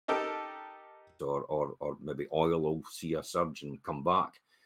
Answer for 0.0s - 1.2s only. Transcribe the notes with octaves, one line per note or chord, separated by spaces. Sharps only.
D#4 G4 A4 A#4 G5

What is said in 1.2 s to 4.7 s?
or or, or maybe oil will see a surge and come back.